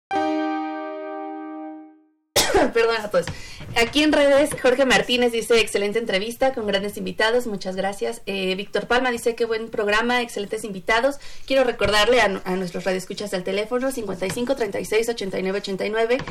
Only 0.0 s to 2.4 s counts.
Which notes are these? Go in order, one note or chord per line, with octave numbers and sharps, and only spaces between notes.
D#4 G4 G5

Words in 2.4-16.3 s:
perdón a todos. Aquí en redes, Jorge Martínez dice, excelente entrevista con grandes invitados, muchas gracias. Eh, Víctor Palma dice, qué buen programa, excelentes invitados. Quiero recordarle a, a nuestros radioescuchas el teléfono 55 36 89 89.